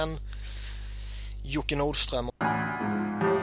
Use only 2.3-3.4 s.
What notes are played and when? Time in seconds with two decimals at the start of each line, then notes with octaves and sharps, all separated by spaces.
2.41 A1 D2 G#5 B5
2.80 G#2 F3
3.21 F2 A2 G4